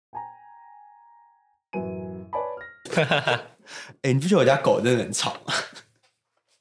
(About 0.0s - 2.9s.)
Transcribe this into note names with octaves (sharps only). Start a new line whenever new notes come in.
G5 G#5 A#5
A1 F#2 F#3 B4 G#5 D#7
B4 C#5 D5 G#5 A5 B5
F6 A#6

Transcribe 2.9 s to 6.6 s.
哎、你不觉得我家狗真的很吵吗？